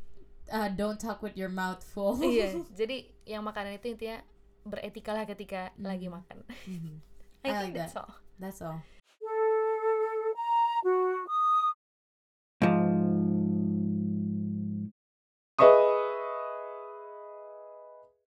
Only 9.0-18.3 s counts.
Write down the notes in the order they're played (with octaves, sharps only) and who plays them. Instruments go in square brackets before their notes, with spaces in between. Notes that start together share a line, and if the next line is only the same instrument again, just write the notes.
[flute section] A4
A#5
F#4
D#6
[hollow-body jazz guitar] G#2 F3
[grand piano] G#4 B4 D#5 E5 C#6 D#6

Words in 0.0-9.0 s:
Uh, don't talk with your mouth full. Iya jadi yang makanan itu intinya beretika lah ketika Mhm. lagi makan. Mhm. I I think like that's that. all. That's all.